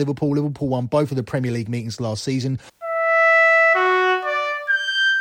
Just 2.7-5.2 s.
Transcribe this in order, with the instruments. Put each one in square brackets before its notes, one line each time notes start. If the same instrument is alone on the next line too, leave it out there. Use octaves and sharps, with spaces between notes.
[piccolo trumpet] E5
F#4
D5
G6